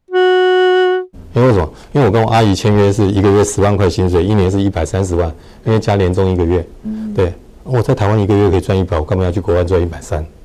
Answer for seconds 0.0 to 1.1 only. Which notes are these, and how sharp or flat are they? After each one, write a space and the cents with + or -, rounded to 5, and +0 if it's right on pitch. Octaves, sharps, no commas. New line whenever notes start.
F#4 -10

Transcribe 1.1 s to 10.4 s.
因为为什么？因为我跟我阿姨签约是一个月十万块薪水，一年是一百三十万，因为加年终一个月。嗯，对，我在台湾一个月可以赚一百，我干嘛要去国外赚一百三？